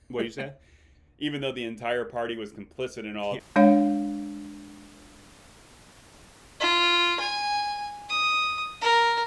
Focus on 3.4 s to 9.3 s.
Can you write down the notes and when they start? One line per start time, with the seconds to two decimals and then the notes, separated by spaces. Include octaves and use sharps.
3.56 G#3 D4 C#5 F5
6.61 F4
7.20 G#5
8.10 D#6
8.81 A#4